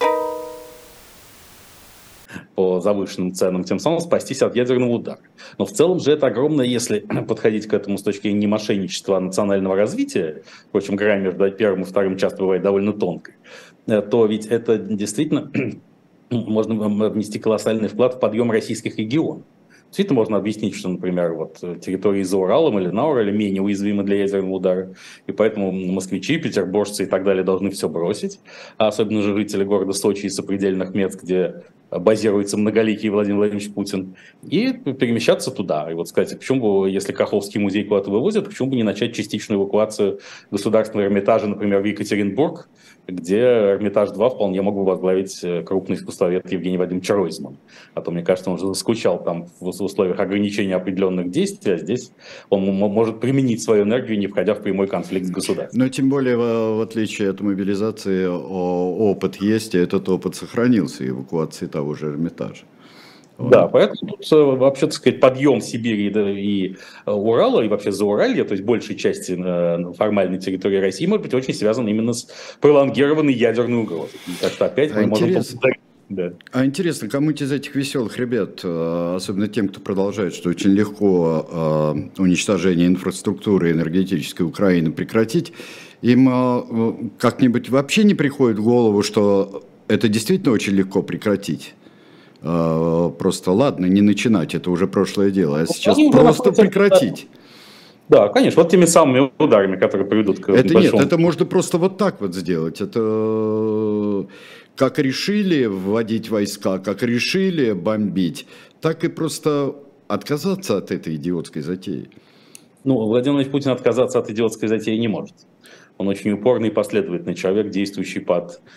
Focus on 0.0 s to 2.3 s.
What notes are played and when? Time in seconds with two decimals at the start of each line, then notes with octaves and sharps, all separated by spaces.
0.01 D#4 A#4 B4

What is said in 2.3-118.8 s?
по завышенным ценам, тем самым спастись от ядерного удара. Но в целом же это огромное, если подходить к этому с точки зрения не мошенничества, а национального развития, впрочем, грань между первым и вторым часто бывает довольно тонкой, Э, то ведь это действительно можно внести колоссальный вклад в подъем российских регионов. Действительно можно объяснить, что, например, вот территории за Уралом или на Урале менее уязвимы для ядерного удара, и поэтому москвичи, петербуржцы и так далее должны все бросить, а особенно же жители города Сочи и сопредельных мест, где базируется многоликий Владимир Владимирович Путин, и перемещаться туда. И вот, кстати, почему бы, если Каховский музей куда-то вывозят, почему бы не начать частичную эвакуацию государственного Эрмитажа, например, в Екатеринбург, где Эрмитаж-2 вполне мог бы возглавить э, крупный искусствовед Евгений Вадимович Ройзман. А то, мне кажется, он уже скучал там в условиях ограничения определенных действий, а здесь он может применить свою энергию, не входя в прямой конфликт с государством. Но тем более, в отличие от мобилизации, опыт есть, и этот опыт сохранился, эвакуации того же Эрмитажа. Да, поэтому тут э, вообще, так сказать, подъем Сибири и э, Урала, и вообще за Зауралья, то есть большей части э, формальной территории России, может быть очень связан именно с пролонгированной ядерной угрозой. Так что опять а мы интересно. можем да. А интересно, кому-нибудь из этих веселых ребят, особенно тем, кто продолжает, что очень легко уничтожение инфраструктуры энергетической Украины прекратить, им как-нибудь вообще не приходит в голову, что это действительно очень легко прекратить? А, просто ладно, не начинать, это уже прошлое дело, а сейчас Они просто прекратить. Да, конечно, вот теми самыми ударами, которые приведут к Это большому... нет, это можно просто вот так вот сделать. Это как решили вводить войска, как решили бомбить, так и просто отказаться от этой идиотской затеи. Ну, Владимир Владимирович Путин отказаться от идиотской затеи не может. Он очень упорный и последовательный человек, действующий под